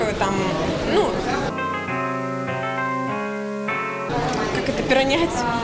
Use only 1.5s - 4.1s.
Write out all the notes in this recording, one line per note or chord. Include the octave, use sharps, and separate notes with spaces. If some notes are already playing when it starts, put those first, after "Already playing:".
Already playing: F#2 D#3 A3 C4
C5
G#4
C3 F#3 C4 G#4
C3 F#3 C4
A4
C5
C#3 G#3 C#4
C#3 F#3 A3 C4 A4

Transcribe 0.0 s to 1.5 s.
там ну